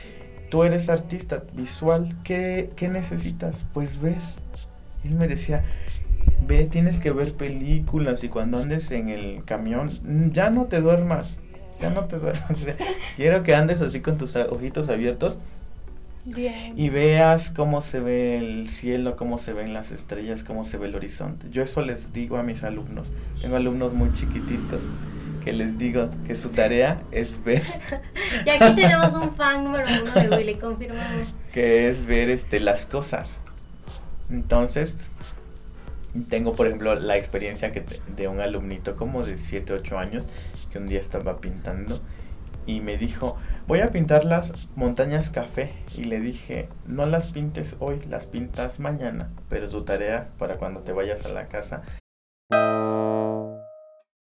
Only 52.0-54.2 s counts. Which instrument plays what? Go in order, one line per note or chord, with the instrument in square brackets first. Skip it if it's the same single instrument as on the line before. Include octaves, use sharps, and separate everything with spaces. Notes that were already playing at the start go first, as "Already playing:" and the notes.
[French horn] A2 [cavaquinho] D#5 E5 G5